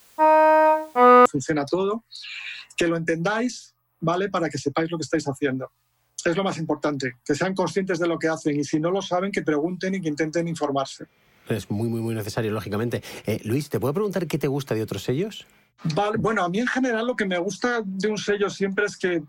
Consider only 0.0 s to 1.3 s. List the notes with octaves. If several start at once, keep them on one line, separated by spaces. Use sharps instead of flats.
D#4
B3